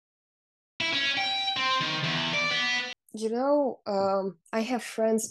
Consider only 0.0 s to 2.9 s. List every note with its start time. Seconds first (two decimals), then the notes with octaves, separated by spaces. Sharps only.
0.81 E4
0.93 C#4
1.17 G5
1.57 C4
1.81 D#3
2.04 E2
2.34 D5
2.51 B3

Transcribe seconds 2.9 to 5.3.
you know, um, I have friends